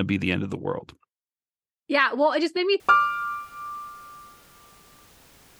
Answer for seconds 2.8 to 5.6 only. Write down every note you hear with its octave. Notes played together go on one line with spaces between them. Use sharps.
D6 F6